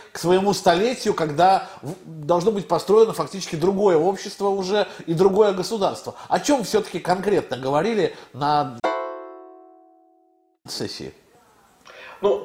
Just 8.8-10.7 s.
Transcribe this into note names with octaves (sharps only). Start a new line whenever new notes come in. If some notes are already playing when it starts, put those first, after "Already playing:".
E4 F#4 A4 C5